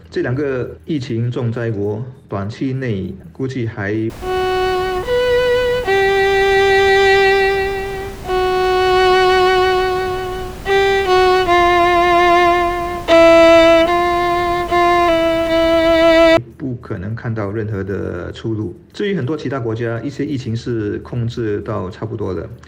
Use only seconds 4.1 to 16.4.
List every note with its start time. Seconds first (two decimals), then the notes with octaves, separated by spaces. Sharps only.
4.25 F#4
5.06 B4
5.86 G4
8.27 F#4
10.67 G4
11.08 F#4
11.48 F4
13.09 E4
13.89 F4
14.70 F4
15.09 E4
15.49 E4